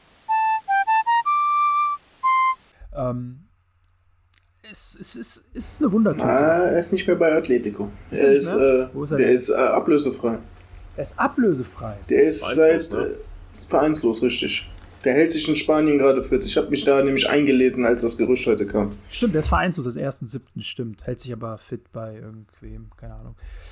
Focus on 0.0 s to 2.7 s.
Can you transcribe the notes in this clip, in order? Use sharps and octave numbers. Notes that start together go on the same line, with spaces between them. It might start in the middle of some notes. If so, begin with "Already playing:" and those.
A5
G5
A5
A#5
D6
C6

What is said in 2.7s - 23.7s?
Ähm, es, es, es, es ist eine Wundertüte. Ah, er ist nicht mehr bei Atletico. Ist er, ist, äh, Wo ist er, der ist äh, ablösefrei. Er ist ablösefrei. Der ist seit ne? äh, vereinslos, richtig. Der hält sich in Spanien gerade fit. Ich habe mich da nämlich eingelesen, als das Gerücht heute kam. Stimmt, der ist vereinslos des ersten siebten, stimmt. Hält sich aber fit bei irgendwem, keine Ahnung.